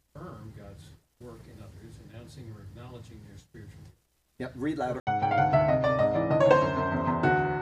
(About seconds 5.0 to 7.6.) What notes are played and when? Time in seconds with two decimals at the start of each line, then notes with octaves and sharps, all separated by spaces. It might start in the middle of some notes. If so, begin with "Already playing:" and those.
5.07 G#2 F#5
5.22 G#2 G5
5.31 F5
5.38 D2 F#5
5.53 D2 E5
5.68 C2 D#5
5.84 C2 D5
5.99 G#2 D#5
6.14 E3 D5
6.30 D2 D#5
6.40 C#5
6.45 D2
6.51 C5
6.61 F#2
6.77 F#2
6.92 E2
7.07 E2
7.23 D2 F#4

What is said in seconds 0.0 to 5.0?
confirm God's work in others, announcing or acknowledging their spiritual gifts. Yep, read louder.